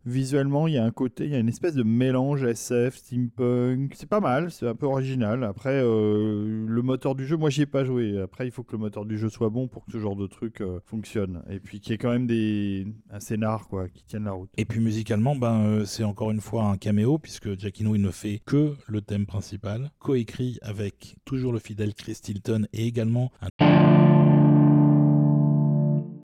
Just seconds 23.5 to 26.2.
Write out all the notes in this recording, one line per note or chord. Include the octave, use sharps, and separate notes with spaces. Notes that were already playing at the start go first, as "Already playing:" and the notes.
D3 F3 A3 D4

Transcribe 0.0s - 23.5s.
Visuellement, il y a un côté, il y a une espèce de mélange SF, steampunk. C'est pas mal, c'est un peu original. Après, euh, le moteur du jeu, moi j'y ai pas joué. Après, il faut que le moteur du jeu soit bon pour que ce genre de truc euh, fonctionne. Et puis qu'il y ait quand même des... un scénar quoi, qui tienne la route. Et puis musicalement, ben, euh, c'est encore une fois un caméo, puisque Giacchino il ne fait que le thème principal, coécrit avec toujours le fidèle Chris Tilton et également un